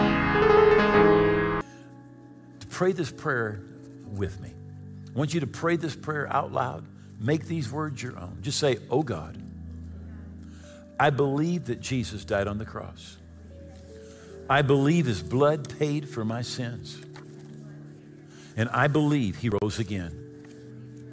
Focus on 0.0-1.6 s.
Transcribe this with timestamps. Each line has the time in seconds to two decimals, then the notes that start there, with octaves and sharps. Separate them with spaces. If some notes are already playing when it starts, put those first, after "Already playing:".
Already playing: E2 C#3 E3 G#3 G#4
0.35 G#4
0.42 A4
0.50 G#4
0.57 A4
0.64 G#4
0.71 A4
0.78 G#3 G#4
0.94 G#2 E3 G#3 G#4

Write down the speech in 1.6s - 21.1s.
to pray this prayer with me. I want you to pray this prayer out loud. Make these words your own. Just say, Oh God, I believe that Jesus died on the cross. I believe his blood paid for my sins. And I believe he rose again.